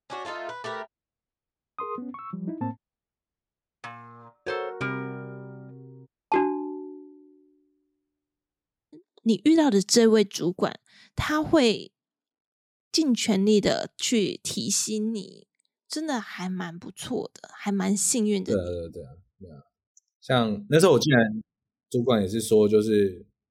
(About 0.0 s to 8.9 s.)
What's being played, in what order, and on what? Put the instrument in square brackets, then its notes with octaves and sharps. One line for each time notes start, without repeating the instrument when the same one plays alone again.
[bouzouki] C#4 D4 F#4
A3 D#4 F4 A4
B4
A3 G4 A#4 B4
[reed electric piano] G#4 A#4 C6 D#6
B3 C#4
C#6 E6
F3 G3
D#4 E4
A2 A#3 C4 A5
[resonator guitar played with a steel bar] A#2
[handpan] F#4 A#4 [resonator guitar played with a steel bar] A4 C5 C#5
[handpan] C3 [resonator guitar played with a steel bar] G3 A#4
[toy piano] D4 F#4 A5